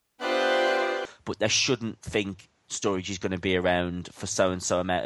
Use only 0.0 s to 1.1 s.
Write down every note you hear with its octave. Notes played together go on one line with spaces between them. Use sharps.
B3 D4 F4 G4 C5 D5 E5 F#6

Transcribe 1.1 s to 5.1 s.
but they shouldn't think Sturridge is going to be around for so and so amount